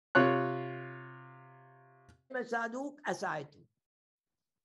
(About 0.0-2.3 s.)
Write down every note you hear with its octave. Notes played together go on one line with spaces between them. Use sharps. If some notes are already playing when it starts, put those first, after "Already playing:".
C3 F4 C#5 F#6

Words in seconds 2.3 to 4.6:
ما يساعدوك اساعدهم